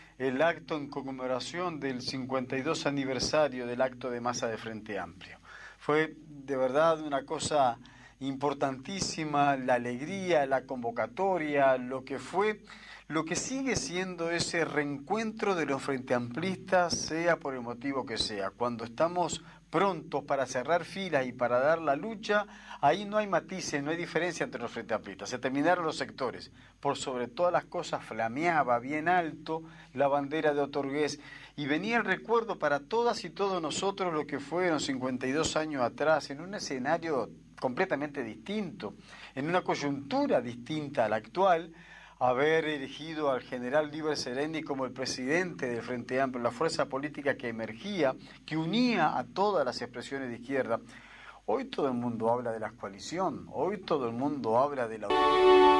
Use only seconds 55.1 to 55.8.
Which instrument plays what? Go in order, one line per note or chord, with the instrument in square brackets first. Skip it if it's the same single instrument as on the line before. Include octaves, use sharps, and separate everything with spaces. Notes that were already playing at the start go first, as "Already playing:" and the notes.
Already playing: [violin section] D4 F#4 A4